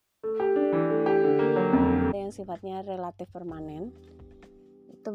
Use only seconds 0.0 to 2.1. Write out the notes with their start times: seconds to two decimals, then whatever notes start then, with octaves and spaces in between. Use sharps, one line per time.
0.23 A3
0.40 G4
0.56 D4
0.72 E3
0.90 A3
1.06 G4
1.23 D3
1.39 A#3
1.56 F#3
1.73 F2
1.90 D3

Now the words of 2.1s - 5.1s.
yang sifatnya relatif permanen. Itu